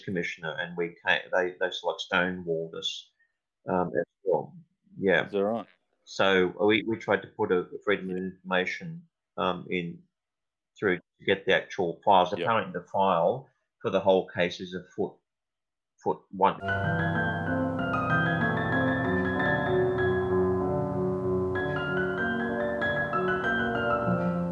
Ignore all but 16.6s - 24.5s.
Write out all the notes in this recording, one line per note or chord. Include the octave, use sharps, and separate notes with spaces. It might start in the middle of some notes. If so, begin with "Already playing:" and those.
Already playing: G2 F6
F#6
E3 G6
G#6
A3 G6
C4 F#6
G2 F6
D#6
E3 G6
G#6
A3 G#6
A6
C4 G#6
A6
F#2 A6
G#6
D3 A6
G#6
F#3 A6
F#2 G#6
F#2
D3
F#3
F#2
D3 G#6
F6
F#3
F#6
A#3 G6
G#6
D4
A6
D3 G#6
G#6
F#3 E6
F#6
A#3 G6
F#6
D4 F6
E6
F2